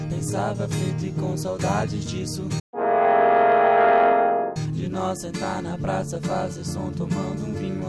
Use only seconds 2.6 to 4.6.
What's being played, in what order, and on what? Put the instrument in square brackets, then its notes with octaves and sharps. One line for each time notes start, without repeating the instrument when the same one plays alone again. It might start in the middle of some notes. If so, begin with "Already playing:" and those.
[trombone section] C2 F2 C3 A3 A#3 G#4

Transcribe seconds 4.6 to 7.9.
De nós sentar na praça, fazer som, tomando um vinho.